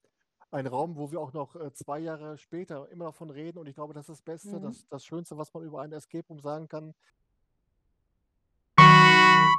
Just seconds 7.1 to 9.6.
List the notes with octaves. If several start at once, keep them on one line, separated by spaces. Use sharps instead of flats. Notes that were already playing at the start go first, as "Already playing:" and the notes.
D#3 F#3 F#4 B5 C#6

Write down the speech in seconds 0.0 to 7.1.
Ein Raum, wo wir auch noch äh, zwei Jahre später immer noch von reden. Und ich glaube, das ist das Beste, mhm. das, das Schönste, was man über ein Escape Room sagen kann,